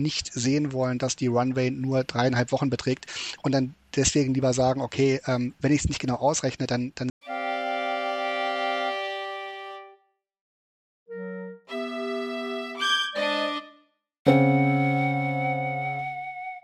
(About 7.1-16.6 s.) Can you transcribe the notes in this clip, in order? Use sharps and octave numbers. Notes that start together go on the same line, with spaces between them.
C4 G4 D5 F5
F#3 A#4
B3 G4 E5
D6 G6 G#6
G#3 D4 C5 D5 D#5
C#3 C4 F#5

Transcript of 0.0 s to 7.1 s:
nicht sehen wollen, dass die Runway nur dreieinhalb Wochen beträgt und dann deswegen lieber sagen, okay, ähm, wenn ich es nicht genau ausrechne, dann, dann